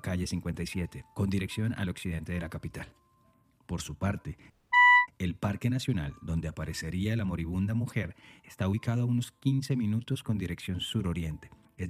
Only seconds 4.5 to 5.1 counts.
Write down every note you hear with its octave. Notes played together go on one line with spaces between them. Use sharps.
B5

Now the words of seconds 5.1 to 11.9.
el Parque Nacional, donde aparecería la moribunda mujer, está ubicado a unos 15 minutos con dirección suroriente, es